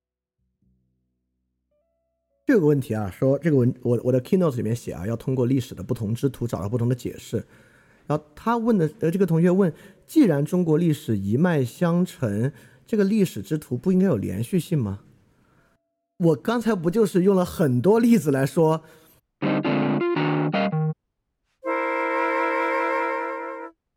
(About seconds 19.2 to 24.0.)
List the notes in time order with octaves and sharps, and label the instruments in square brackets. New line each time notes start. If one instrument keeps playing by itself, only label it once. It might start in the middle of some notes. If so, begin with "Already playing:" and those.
[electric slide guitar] D3 F#3 G3 C4 D#4
D3 G#3 A3 C4 D4 F4
F4
D#3 D4 F#4 A#5
G3 A#4 D#5 F5
D#3
[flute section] D4 E4 A#4 C5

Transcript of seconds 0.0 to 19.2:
这个问题啊，说这个文我我的 keynote 里面写啊，要通过历史的不同之途找到不同的解释。然后他问的呃，这个同学问，既然中国历史一脉相承。这个历史之图不应该有连续性吗？我刚才不就是用了很多例子来说，